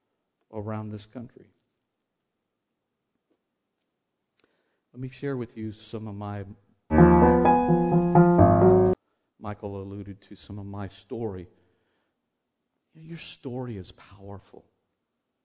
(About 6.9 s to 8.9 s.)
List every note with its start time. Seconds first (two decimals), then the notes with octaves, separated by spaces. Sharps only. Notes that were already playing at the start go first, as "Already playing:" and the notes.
Already playing: D#2
6.98 F3
7.22 B3
7.45 B3 G#5
7.68 F3
7.92 F3
8.15 F3
8.38 G#1
8.61 F#3